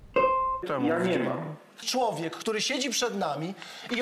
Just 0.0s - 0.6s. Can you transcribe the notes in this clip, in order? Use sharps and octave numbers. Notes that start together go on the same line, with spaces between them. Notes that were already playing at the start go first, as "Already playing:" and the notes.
C5